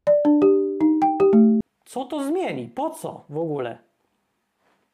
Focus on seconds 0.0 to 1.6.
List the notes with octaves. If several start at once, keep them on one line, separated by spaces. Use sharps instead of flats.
D5
D4
G4
D#4
G5
G4
A3